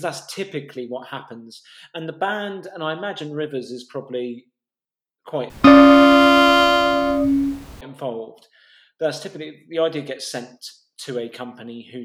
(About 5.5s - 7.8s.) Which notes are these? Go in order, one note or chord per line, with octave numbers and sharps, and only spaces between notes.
C#4 F4 D5 D#6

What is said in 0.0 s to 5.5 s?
that's typically what happens. And the band, and I imagine Rivers is probably quite